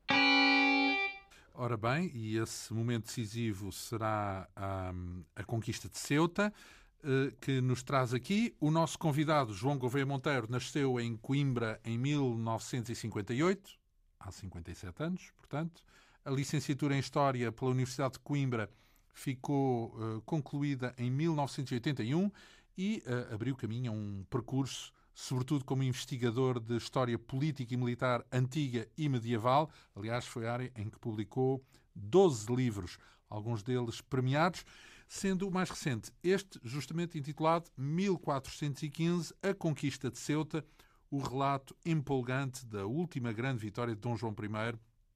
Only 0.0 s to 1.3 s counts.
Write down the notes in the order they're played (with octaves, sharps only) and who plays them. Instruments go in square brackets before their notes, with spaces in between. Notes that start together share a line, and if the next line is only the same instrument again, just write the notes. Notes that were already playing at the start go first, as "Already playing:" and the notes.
[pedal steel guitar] C#4 B4 [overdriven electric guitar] G4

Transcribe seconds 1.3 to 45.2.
Ora bem, e esse momento decisivo será um, a conquista de Ceuta, uh, que nos traz aqui. O nosso convidado, João Gouveia Monteiro, nasceu em Coimbra em 1958, há 57 anos, portanto. A licenciatura em História pela Universidade de Coimbra ficou uh, concluída em 1981 e uh, abriu caminho a um percurso sobretudo como investigador de história política e militar antiga e medieval. Aliás, foi a área em que publicou 12 livros, alguns deles premiados, sendo o mais recente este, justamente intitulado 1415 A Conquista de Ceuta, o relato empolgante da última grande vitória de Dom João I.